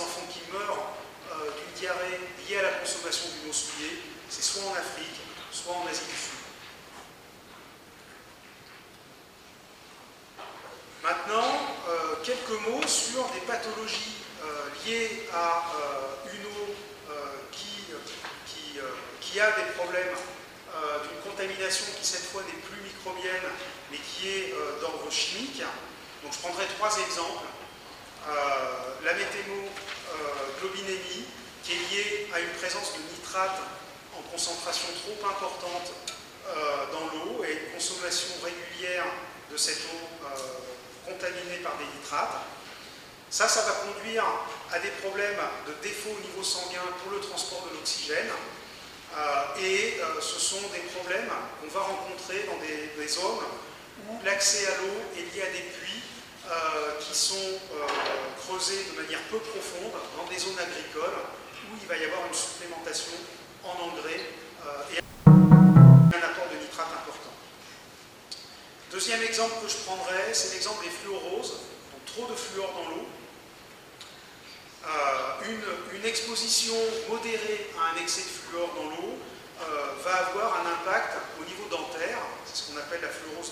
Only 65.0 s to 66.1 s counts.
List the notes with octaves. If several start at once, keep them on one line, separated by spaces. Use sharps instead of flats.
D#3 F#3
D#3 F#3
C3 E3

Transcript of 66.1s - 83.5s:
un apport de nitrate important. Deuxième exemple que je prendrai, c'est l'exemple des fluoroses, donc trop de fluor dans l'eau. Une, une, exposition modérée à un excès de fluor dans l'eau va avoir un impact au niveau dentaire, c'est ce qu'on appelle la fluorose